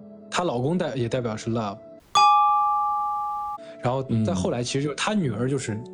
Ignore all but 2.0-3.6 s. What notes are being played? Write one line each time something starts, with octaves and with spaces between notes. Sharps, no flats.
G#5 D6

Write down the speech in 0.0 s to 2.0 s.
她老公代也代表是 love，